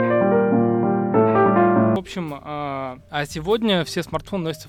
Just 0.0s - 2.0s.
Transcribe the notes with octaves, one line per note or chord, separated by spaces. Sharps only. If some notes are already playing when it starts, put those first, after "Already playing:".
Already playing: A#2 C5
D5
G3
A#4
A#2
G3
A2 A4
G4
G3
F4
A2